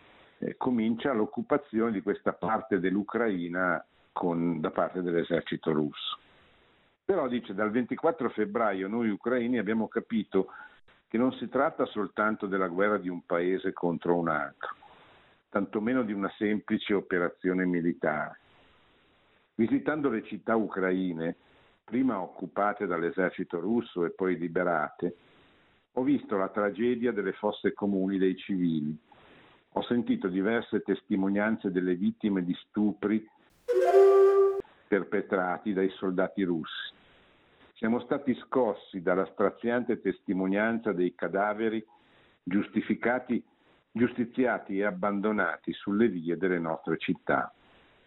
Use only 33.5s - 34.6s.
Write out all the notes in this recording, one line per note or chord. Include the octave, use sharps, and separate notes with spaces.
B4
F#4
C5
F5
G4